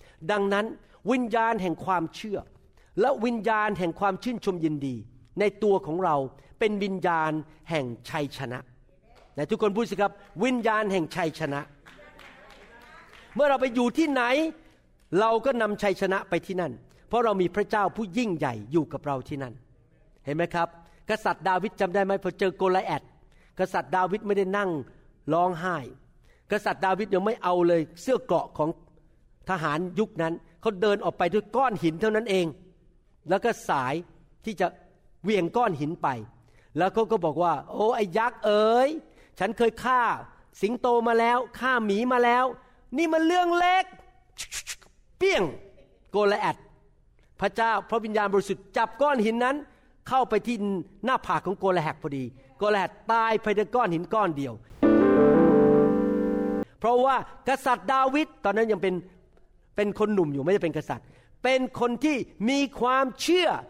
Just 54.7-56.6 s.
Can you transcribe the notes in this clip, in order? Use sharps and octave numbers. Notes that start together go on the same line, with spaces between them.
A2 B3 D4
C3 A3 C4
D3 A3 C4
E3 G3 B3
D3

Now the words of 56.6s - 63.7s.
เพราะว่ากษัตริย์ดาวิดตอนนั้นยังเป็นเป็นคนหนุ่มอยู่ไม่ได้เป็นกษัตริย์เป็นคนที่มีความเชื่อ